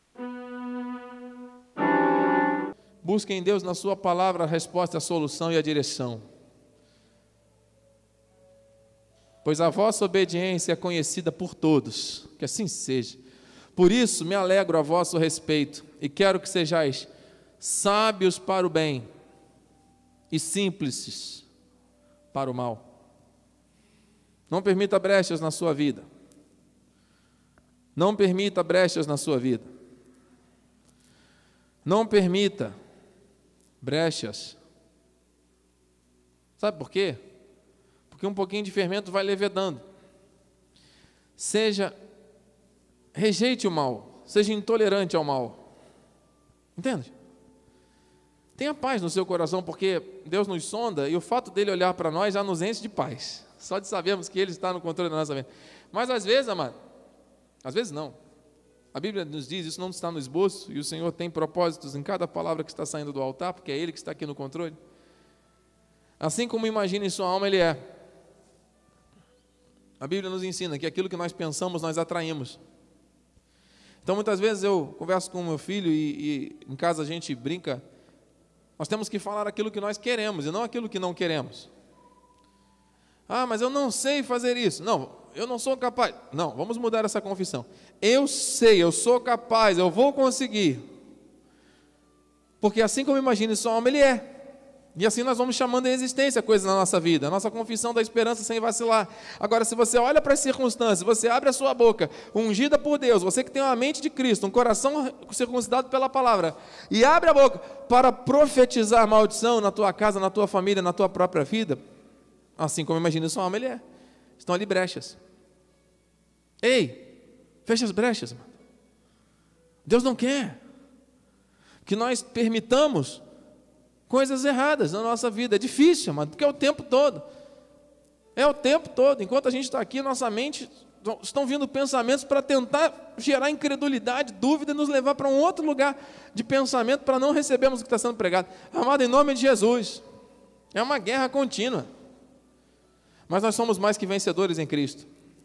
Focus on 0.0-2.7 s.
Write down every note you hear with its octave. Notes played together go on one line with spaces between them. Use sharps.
B3
E3 F3 G3 C#4 D4 F#4